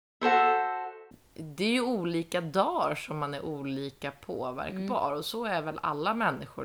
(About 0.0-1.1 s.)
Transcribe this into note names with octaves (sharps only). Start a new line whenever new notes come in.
F#4 A4 C5 E5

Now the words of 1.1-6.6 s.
det är ju olika dagar som man är olika påverkbar och så är väl alla människor.